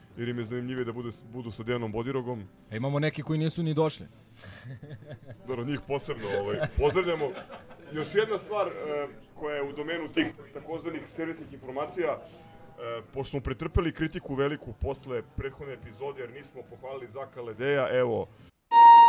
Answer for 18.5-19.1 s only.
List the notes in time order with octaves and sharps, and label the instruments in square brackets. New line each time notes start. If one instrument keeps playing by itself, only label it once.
[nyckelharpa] A#5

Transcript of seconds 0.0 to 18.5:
jer im je zanimljivije da bude, budu sa Dejanom Bodirogom. E, imamo neki koji nisu ni došli. Dobro, njih posebno ovaj, pozdravljamo. Još jedna stvar e, koja je u domenu tih takozvanih servisnih informacija, e, pošto smo pretrpeli kritiku veliku posle prethodne epizode, jer nismo pohvalili Zaka Ledeja, evo,